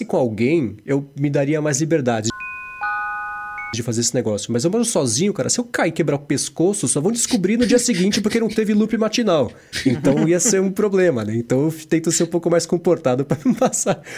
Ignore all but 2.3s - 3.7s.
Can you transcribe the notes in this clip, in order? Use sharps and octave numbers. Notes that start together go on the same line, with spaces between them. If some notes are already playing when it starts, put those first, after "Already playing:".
Already playing: C6 F#6
D#7
G#5 D#6 F#6
C#7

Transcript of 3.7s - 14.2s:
de fazer esse negócio. Mas eu moro sozinho, cara. Se eu cair e quebrar o pescoço, só vão descobrir no dia seguinte porque não teve loop matinal. Então ia ser um problema, né? Então eu tento ser um pouco mais comportado pra não passar